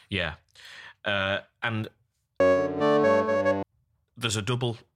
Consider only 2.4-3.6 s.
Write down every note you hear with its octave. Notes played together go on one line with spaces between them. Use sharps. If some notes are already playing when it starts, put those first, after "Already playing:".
Already playing: F#2 C#5
D3
A3 D5
G2 C#5
G2 C#5
C#5